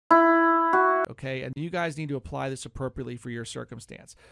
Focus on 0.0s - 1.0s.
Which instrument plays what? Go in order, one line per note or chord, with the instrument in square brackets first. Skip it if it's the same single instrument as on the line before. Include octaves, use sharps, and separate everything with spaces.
[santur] E4
F#4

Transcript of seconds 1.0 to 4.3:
okay? And you guys need to apply this appropriately for your circumstance.